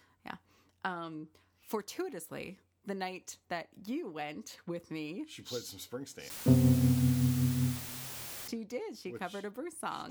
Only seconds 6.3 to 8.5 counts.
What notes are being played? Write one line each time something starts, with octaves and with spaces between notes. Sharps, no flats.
F#2 C3 B3